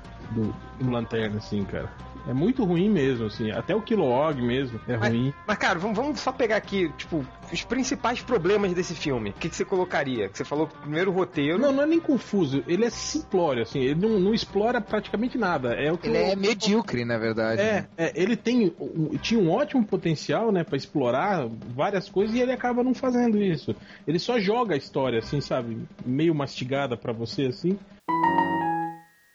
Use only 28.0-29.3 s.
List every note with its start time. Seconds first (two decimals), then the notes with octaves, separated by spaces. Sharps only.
28.08 E3 B5
28.23 F#2 A#5
28.38 E3 A#5
28.53 E3
28.61 G#5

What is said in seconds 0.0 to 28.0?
do, do Lanterna, assim, cara. É muito ruim mesmo, assim. Até o Kilowog mesmo é Mas, ruim. mas, cara, vamos, vamos só pegar aqui, tipo, os principais problemas desse filme. O que, que você colocaria? Que você falou que primeiro o roteiro. Não, não é nem confuso. Ele é simplório, assim. Ele não, não explora praticamente nada. É o que Ele eu- é medíocre, na verdade. É, é, ele tem, um- tinha um ótimo potencial, né, pra explorar várias coisas e ele acaba não fazendo isso. Ele só joga a história, assim, sabe, meio mastigada pra você, assim.